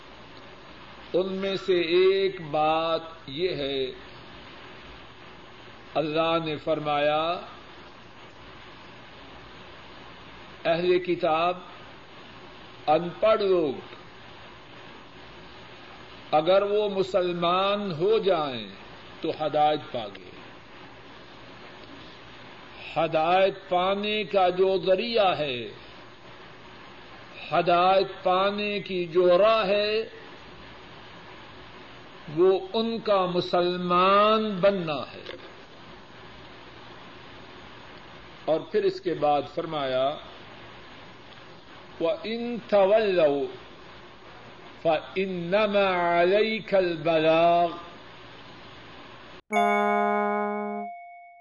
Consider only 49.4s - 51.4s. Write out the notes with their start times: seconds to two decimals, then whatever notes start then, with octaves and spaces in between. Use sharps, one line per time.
49.53 G#3 F5 C#7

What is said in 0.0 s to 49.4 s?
ان میں سے ایک بات یہ ہے، اللہ نے فرمایا اہل کتاب ان پڑھ لوگ، اگر وہ مسلمان ہو جائیں تو ہدایت پا گئے ہدایت پانے کا جو ذریعہ ہے، ہدایت پانے کی جو راہ ہے، وہ ان کا مسلمان بننا ہے۔ اور پھر اس کے بعد فرمایا ان طلو فإنما عليك البلاغ